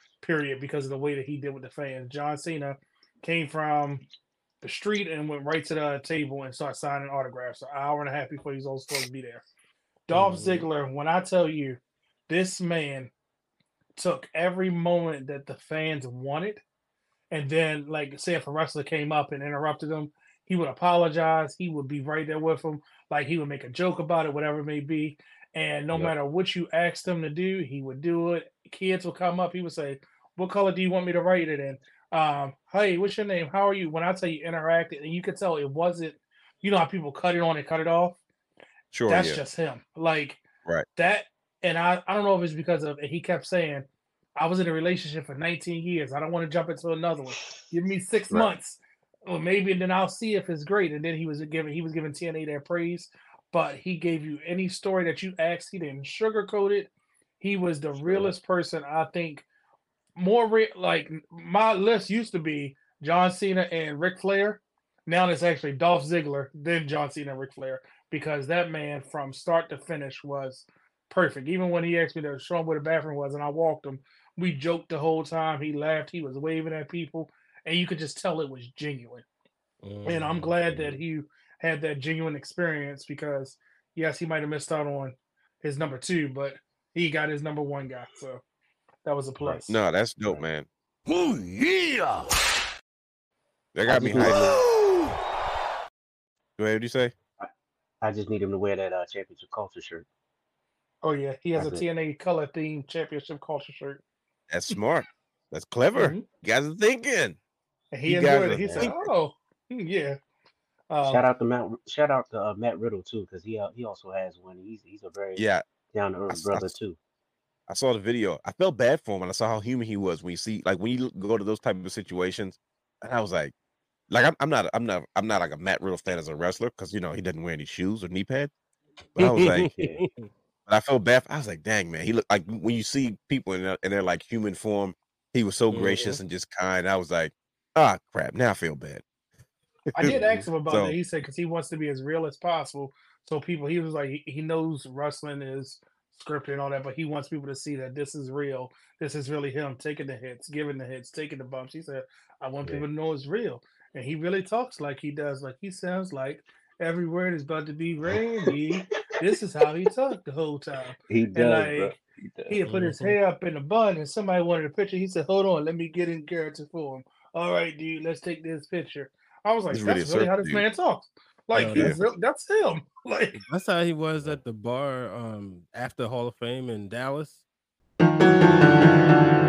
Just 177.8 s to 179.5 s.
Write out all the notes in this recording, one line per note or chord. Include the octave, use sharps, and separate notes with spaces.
D#3 F3
E3 F#3
D#3 F3
D3 E3
D#3 F3
D3 E3